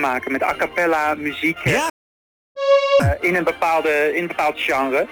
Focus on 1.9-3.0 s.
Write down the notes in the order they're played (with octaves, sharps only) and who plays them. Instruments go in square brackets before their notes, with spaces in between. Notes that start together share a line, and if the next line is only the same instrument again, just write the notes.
[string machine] C#5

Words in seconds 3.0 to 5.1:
uh, in, een bepaalde, in een bepaald genre.